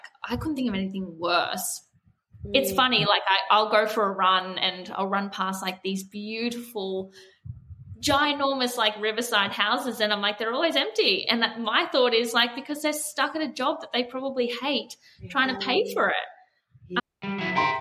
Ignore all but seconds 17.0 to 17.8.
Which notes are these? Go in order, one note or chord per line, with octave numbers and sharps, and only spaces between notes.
G3
F#3 E4
E5 G5 A#5 C6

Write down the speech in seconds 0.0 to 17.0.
I couldn't think of anything worse. Mm. It's funny, like I, I'll go for a run and I'll run past like these beautiful, ginormous like riverside houses and I'm like, they're always empty. And that, my thought is like, because they're stuck at a job that they probably hate yeah. trying to pay for it. Yeah.